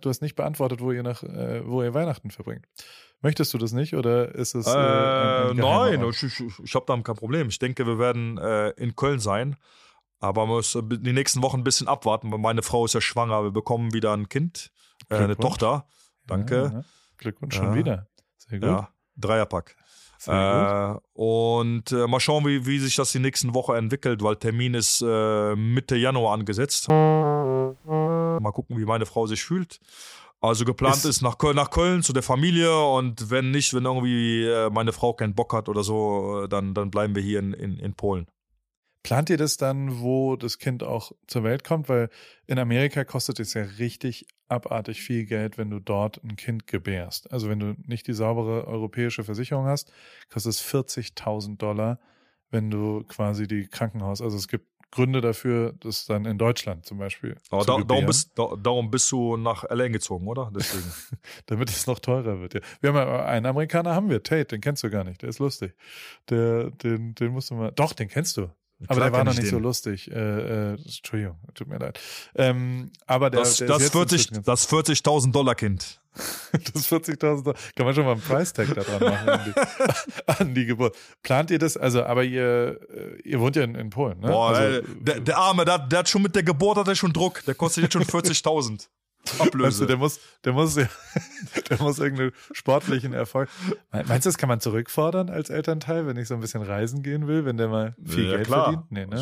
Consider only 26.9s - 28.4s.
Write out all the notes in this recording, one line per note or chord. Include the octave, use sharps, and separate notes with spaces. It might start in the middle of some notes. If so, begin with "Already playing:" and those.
Already playing: D#3
D3
C3
D#3
E3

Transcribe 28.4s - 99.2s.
Mal gucken, wie meine Frau sich fühlt. Also geplant Ist- ist, nach, Köln, nach Köln zu der Familie und wenn nicht, wenn irgendwie äh, meine Frau keinen Bock hat oder so, äh, dann, dann bleiben wir hier in, in, in Polen. Plant ihr das dann, wo das Kind auch zur Welt kommt? Weil in Amerika kostet es ja richtig abartig viel Geld, wenn du dort ein Kind gebärst. Also wenn du nicht die saubere europäische Versicherung hast, kostet es 40.000 Dollar, wenn du quasi die Krankenhaus, also es gibt Gründe dafür, das dann in Deutschland zum Beispiel Aber zu darum, bist, da, darum bist du nach LA gezogen, oder? Deswegen. damit es noch teurer wird. Ja. Wir haben ja, einen Amerikaner haben wir, Tate, den kennst du gar nicht, der ist lustig. Der, den, den musst du mal, doch, den kennst du. Aber der war noch ich nicht so den. lustig. Äh, äh, Entschuldigung, tut mir leid. Ähm, aber der, Das, der das ist jetzt 40 inzwischen das 40.000 Dollar Kind. das 40.000 Dollar. Kann man schon mal einen Preistag da dran machen an die, an die Geburt. Plant ihr das? Also, aber ihr, äh, ihr wohnt ja in, in Polen, ne? Boah, also, der, der Arme, der, der hat schon mit der Geburt hat er schon Druck. Der kostet jetzt schon 40.000. Weißt du, Ablöse. der muss, der muss, ja, der muss irgendeinen sportlichen Erfolg. Meinst du, das kann man zurückfordern als Elternteil, wenn ich so ein bisschen reisen gehen will, wenn der mal viel ja, Geld klar. verdient? Nee, ne?